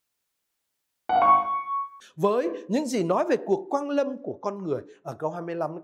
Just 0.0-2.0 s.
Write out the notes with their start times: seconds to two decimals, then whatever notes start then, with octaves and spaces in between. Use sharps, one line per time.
1.09 F#5
1.16 F5
1.22 C#6